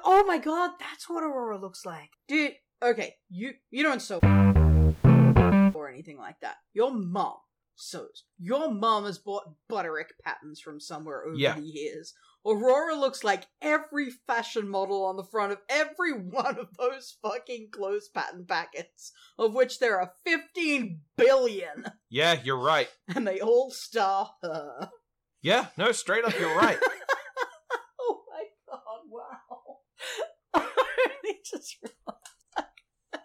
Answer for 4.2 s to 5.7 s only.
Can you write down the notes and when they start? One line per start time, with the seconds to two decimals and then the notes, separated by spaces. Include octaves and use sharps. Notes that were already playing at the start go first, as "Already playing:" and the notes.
4.23 G2 G3
4.55 D#2
5.04 C3 E3 A3
5.35 E1 F2
5.52 G3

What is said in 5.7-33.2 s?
or anything like that. Your mom sews. Your mom has bought butterick patterns from somewhere over Yeah. the years. Aurora looks like every fashion model on the front of every one of those fucking clothes pattern packets, of which there are 15 billion, Yeah, you're right. and they all star her. Yeah, no, straight up, you're right. Oh my god, wow. I really just realized